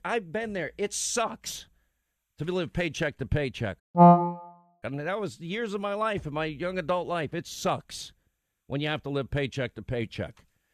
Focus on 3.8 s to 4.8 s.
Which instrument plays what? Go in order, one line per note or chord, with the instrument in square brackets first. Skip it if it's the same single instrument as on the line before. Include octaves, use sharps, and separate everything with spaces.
[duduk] F3